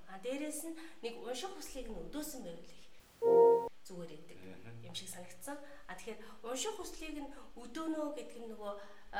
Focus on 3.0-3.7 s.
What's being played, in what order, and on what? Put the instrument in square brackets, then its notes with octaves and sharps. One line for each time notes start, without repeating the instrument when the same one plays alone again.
[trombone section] C3 F3 A#4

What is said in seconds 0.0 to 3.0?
А дээрээс нь нэг унших хүслийг нь өдөөсөн байвал их